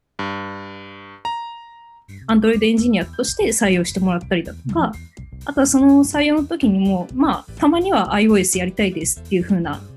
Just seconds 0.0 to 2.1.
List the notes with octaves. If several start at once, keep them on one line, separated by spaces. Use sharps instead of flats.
G2
A#5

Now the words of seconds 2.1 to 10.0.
Android エンジニアとして採用してもらったりだとか、あとはその採用の時にも、まあ、たまには iOS やりたいですっていうふうな